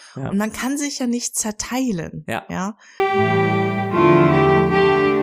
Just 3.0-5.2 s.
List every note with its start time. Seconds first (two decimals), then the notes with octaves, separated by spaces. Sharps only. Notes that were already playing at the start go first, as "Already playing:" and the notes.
Already playing: G4
3.15 A2 E3 G3
3.92 E2 D3 F3 A3 E4 F4
4.30 G4
4.69 D3 A3 D4 G4